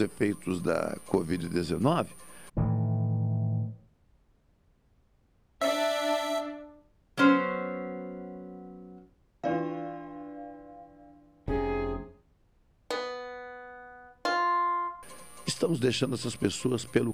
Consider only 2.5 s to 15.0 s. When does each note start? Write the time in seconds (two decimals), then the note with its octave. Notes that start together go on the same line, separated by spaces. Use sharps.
2.57 A2 D#3 E3
5.62 D4 E5
7.17 F#3 B3 C#4 C5
9.44 E3 D4 F4 D5 F5
11.48 F1 C3 C#4 G#4
12.90 B3
14.25 F4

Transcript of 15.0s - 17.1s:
estamos deixando essas pessoas pelo